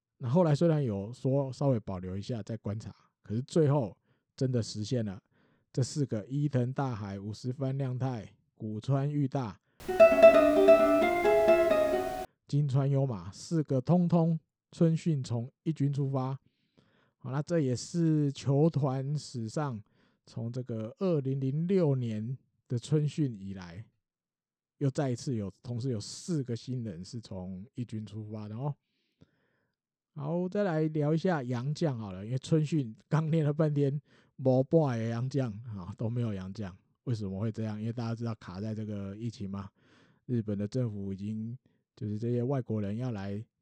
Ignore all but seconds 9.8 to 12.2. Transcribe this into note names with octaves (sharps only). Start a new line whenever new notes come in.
F#4
E5
C#4
E5
D4 D#5
G4
E5
D4
F4 F5
G#4 E5
F4 E5
C#4 D#5
F#4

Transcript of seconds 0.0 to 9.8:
那后来虽然有说稍微保留一下再观察，可是最后真的实现了这四个：伊藤大海、五十番亮太、古川裕大、